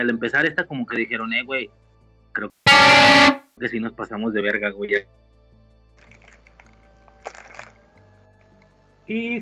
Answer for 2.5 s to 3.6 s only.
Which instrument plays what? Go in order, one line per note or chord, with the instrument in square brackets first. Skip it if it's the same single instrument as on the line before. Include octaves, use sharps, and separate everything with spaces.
[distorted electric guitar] C#4 D4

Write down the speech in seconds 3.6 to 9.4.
que sí nos pasamos de verga, güey. Y